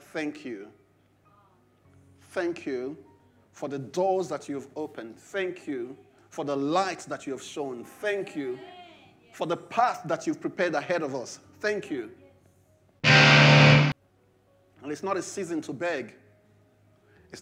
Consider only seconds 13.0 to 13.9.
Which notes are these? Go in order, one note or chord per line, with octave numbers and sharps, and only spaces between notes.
D2 C3